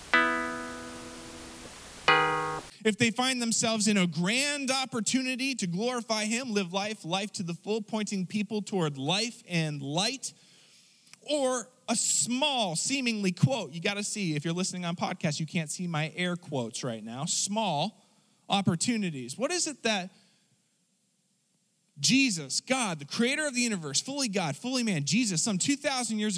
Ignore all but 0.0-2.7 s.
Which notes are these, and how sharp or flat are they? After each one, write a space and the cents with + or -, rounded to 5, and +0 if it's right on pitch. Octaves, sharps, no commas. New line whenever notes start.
B3 +0 E4 +0
D#3 +0 G#4 -10 B4 -25